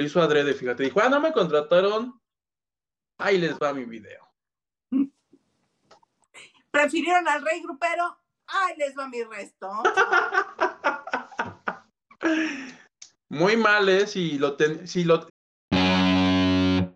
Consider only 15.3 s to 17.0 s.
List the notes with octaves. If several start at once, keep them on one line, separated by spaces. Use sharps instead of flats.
F#2 C#4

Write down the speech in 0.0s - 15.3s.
hizo adrede, fíjate, dijo, ah, no me contrataron, ahí les va mi video. Prefirieron al rey grupero, ahí les va mi resto. Muy mal, ¿eh? Si, lo ten- si, lo,